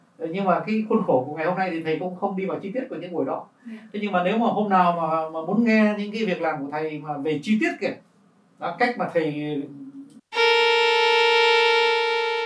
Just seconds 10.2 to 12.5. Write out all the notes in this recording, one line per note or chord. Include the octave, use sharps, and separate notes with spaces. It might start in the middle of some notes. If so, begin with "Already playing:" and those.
A4 A#4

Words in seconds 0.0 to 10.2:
nhưng mà cái khuôn khổ của ngày hôm nay thì thầy cũng không đi vào chi tiết của những buổi đó. Thế nhưng mà nếu mà hôm nào mà mà muốn nghe những cái việc làm của thầy mà về chi tiết kìa đó, cách mà thầy